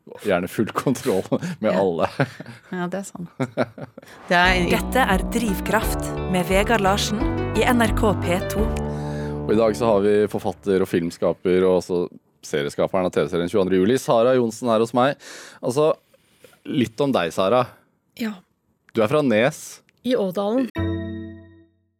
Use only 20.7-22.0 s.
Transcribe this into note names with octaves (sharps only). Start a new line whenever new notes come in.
F#2 A3 E4 A#6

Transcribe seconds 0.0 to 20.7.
gjerne full kontroll med Ja. alle. Ja, det er sant. Det er Dette er Drivkraft med Vegard Larsen i NRK P2. Og I dag så har vi forfatter og filmskaper og også serieskaperen av TV-serien 22. juli, Sara Johnsen her hos meg. Altså, litt om deg, Sara. Ja. Du er fra Nes I Ådalen.